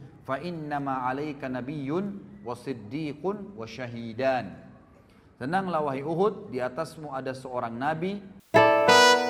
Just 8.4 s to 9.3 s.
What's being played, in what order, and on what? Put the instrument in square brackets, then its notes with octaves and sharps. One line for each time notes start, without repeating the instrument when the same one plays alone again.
[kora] E4 A4 D5
[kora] B3 A#4 [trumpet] B4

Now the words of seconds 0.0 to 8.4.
fa alaika nabiyyun wa siddiqun wa syahidan. Tenanglah wahai Uhud, di atasmu ada seorang nabi,